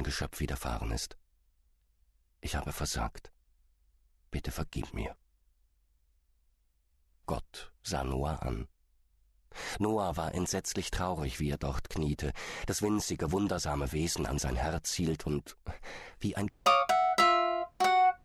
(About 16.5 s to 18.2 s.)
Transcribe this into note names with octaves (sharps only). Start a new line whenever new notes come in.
C#5 F5 D6 D#6
E5 F#5
F4 E5
F#4 F#5